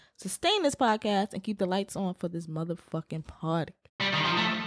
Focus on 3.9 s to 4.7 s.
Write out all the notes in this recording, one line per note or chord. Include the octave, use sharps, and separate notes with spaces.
G3
D#3
F3
A3